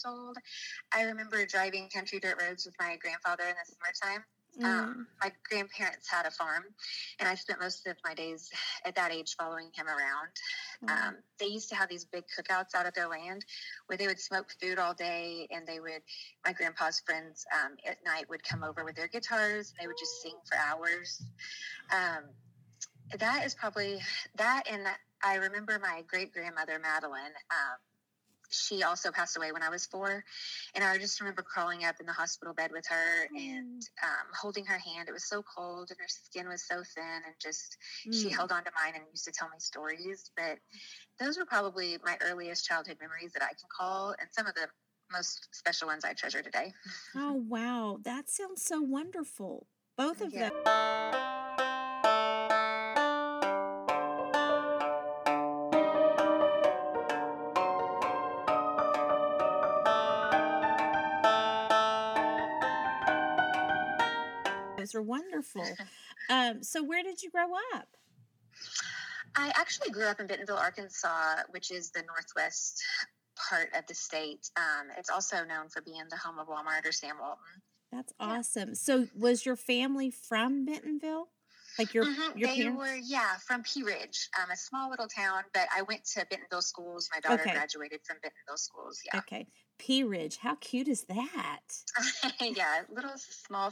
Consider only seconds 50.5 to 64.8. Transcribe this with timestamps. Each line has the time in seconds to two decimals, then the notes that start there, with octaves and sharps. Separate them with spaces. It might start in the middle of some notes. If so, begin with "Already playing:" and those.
Already playing: D#4 C5 D5
50.66 A3
51.12 C4
51.58 C4
52.04 A3 D5
52.50 A3
52.96 D4
53.42 G3
53.88 D3 C5
54.18 C5
54.34 D4
54.49 D5
54.80 D3
55.26 D3
55.72 G3 D#4 D#5
55.95 D5
56.18 G3 D5
56.41 D5
56.63 F#3 C5
56.94 A#4 A#5
57.09 D3
57.56 F#3 C5 C6
57.79 A#4 A#5
58.01 D3 C5 C6
58.47 D3 D#5 D#6
58.78 D5 D6
58.94 D3
59.09 D5 D6
59.39 F#3 D#5 D#6
59.63 D5 D6
59.86 A3 D5 D6
60.08 D#5 D#6
60.23 F#6
60.32 D#3 G5 G6
60.62 A5 A6
60.78 D#3
60.93 G5 G6
61.24 A3
61.70 A3
62.16 D#3 A5 A6
62.38 A#5 A#6
62.61 C4 A5 A6
62.84 G5 G6
63.02 G6
63.07 D#3 F#5 F#6
63.38 F#5 F#6
63.54 D#3
63.69 G5 G6
63.99 A#4 A#5 A#6
64.45 G3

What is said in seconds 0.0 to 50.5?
old. I remember driving country dirt roads with my grandfather in the summertime. Mm. Um, my grandparents had a farm, and I spent most of my days at that age following him around. Mm. Um, they used to have these big cookouts out at their land where they would smoke food all day, and they would, my grandpa's friends um, at night would come over with their guitars, and they would just sing for hours. Um, that is probably that, and I remember my great grandmother, Madeline um, she also passed away when I was four. And I just remember crawling up in the hospital bed with her and mm. um, holding her hand. It was so cold and her skin was so thin. And just mm. she held on to mine and used to tell me stories. But those were probably my earliest childhood memories that I can call and some of the most special ones I treasure today. Oh, wow. That sounds so wonderful. Both of yes.